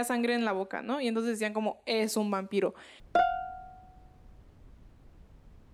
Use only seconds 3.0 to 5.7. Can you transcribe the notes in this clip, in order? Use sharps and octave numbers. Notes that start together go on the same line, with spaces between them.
F5 F#5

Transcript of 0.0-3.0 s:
sangre en la boca, ¿no? Y entonces decían como es un vampiro.